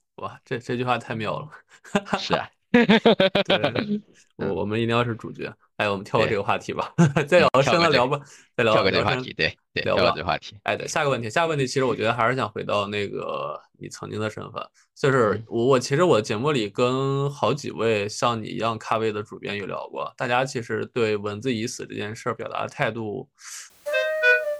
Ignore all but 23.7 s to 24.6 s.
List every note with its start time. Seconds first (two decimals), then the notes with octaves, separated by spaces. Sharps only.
23.86 D5
23.93 C5 D#5
24.22 B4
24.44 D5